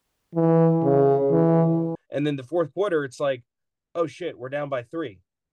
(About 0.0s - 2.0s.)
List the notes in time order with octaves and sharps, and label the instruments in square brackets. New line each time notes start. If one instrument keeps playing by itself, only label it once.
[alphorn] E3
C#3
E3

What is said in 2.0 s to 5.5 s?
And then the fourth quarter, it's like, oh shit, we're down by three.